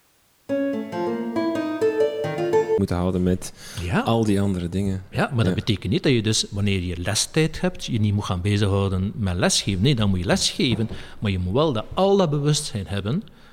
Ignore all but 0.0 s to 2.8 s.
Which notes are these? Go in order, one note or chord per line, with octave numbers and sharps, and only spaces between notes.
C#4
A3
F3
A#3
E4
D#4
A4
D5
D#3
F4
A4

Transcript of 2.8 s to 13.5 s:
moeten houden met al die andere dingen. Ja, maar dat betekent niet dat je dus, wanneer je lestijd hebt, je niet moet gaan bezighouden met lesgeven. Nee, dan moet je lesgeven. Maar je moet wel dat, al dat bewustzijn hebben